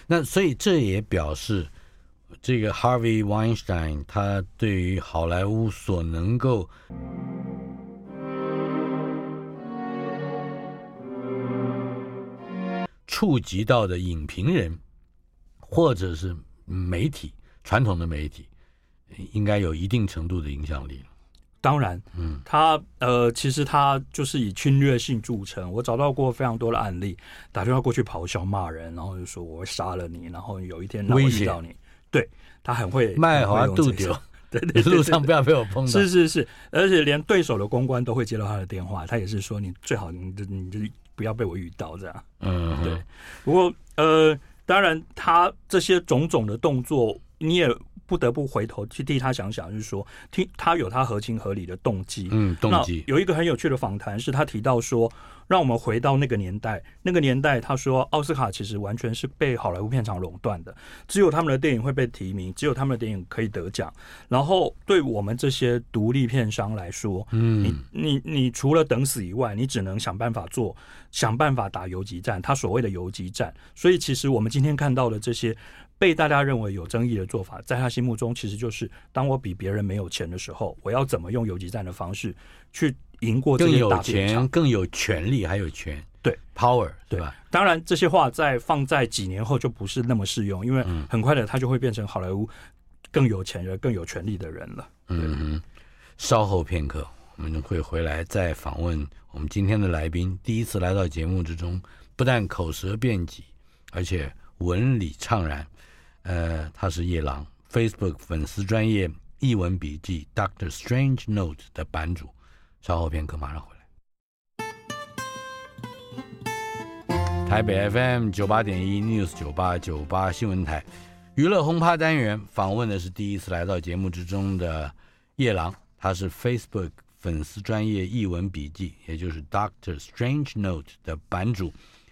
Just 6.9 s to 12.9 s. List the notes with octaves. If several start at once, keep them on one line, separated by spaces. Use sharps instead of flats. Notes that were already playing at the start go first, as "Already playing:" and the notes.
Already playing: C2 C3 F3 A#3
D#3 G3 C4
D3 F#3 A#3 C#4 F#4
B2 G3 C4
F#3 A#3 C#4 F4 A#4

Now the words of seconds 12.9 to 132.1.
触及到的影评人，或者是媒体传统的媒体，应该有一定程度的影响力。当然，嗯，他呃，其实他就是以侵略性著称。我找到过非常多的案例，打电话过去咆哮骂人，然后就说我会杀了你，然后有一天威胁到你，对他很会卖花杜丢，对对，路上不要被我碰到。是是是，而且连对手的公关都会接到他的电话，他也是说你最好你就你就不要被我遇到这样。嗯，对。不过呃，当然他这些种种的动作，你也。不得不回头去替他想想，就是说，听他有他合情合理的动机。嗯，动机。有一个很有趣的访谈，是他提到说，让我们回到那个年代，那个年代，他说奥斯卡其实完全是被好莱坞片场垄断的，只有他们的电影会被提名，只有他们的电影可以得奖。然后，对我们这些独立片商来说，嗯，你你你除了等死以外，你只能想办法做，想办法打游击战。他所谓的游击战，所以其实我们今天看到的这些。被大家认为有争议的做法，在他心目中其实就是：当我比别人没有钱的时候，我要怎么用游击战的方式去赢过这些大片场？更有钱、更有权力，还有权对 power 对吧？当然，这些话在放在几年后就不是那么适用，因为很快的他就会变成好莱坞更有钱人、更有权力的人了。嗯哼，稍后片刻我们会回来再访问我们今天的来宾。第一次来到节目之中，不但口舌辩捷，而且文理畅然。呃，他是夜郎，Facebook 粉丝专业译文笔记 Doctor Strange Note 的版主。稍后片刻，马上回来。台北 FM 九八点一 News 九八九八新闻台 娱乐轰趴单元访问的是第一次来到节目之中的 夜郎，他是 Facebook 粉丝专业译文笔记，也就是 Doctor Strange Note 的版主。